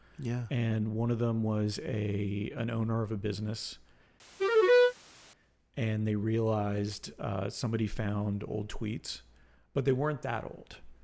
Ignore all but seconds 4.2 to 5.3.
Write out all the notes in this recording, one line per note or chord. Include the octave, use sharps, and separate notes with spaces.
G4
A#4
A4
F#4
B4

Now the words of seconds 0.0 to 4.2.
Yeah. and one of them was a an owner of a business